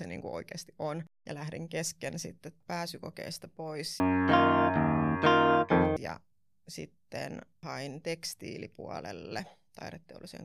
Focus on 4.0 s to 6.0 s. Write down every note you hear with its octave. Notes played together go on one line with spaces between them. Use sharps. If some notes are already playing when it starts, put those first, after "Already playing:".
Already playing: F#2
D#3 A#3 F4
D#2
D#3 A#3 F4
F2 D#3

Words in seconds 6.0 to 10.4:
ja sitten hain tekstiilipuolelle taideteolliseen